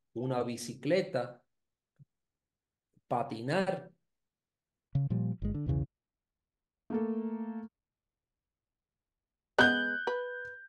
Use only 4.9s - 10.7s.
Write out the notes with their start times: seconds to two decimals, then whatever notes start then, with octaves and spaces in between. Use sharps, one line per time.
4.95 C#3
5.10 A#2 F3 G3
5.42 G1 G#3
5.54 D3
5.66 B1 E2 C#3 E3
6.90 A3 A#3 A4
9.58 G#3 B3 D#5 F#6 G6
10.07 B4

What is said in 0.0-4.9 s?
una bicicleta, patinar,